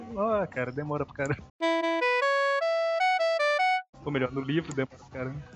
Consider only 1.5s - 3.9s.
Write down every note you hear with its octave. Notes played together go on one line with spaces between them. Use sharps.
E4
E4
B4
C#5
E5
F#5
E5
D5
F#5